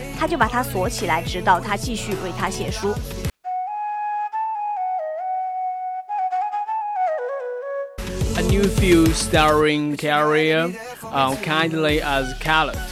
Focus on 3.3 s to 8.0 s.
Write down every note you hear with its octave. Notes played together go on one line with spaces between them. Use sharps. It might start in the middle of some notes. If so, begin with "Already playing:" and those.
F#5
G#5
A5
G#5
F#5
D#5
F#5
G#5
F#5
F#5
G#5
G#5
A5
G#5
F#5
D#5
B4
C#5
B4
C#5